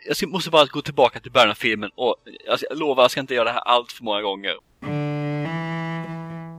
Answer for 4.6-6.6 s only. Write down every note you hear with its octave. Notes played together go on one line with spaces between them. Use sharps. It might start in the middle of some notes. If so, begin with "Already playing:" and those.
D3
E3
E3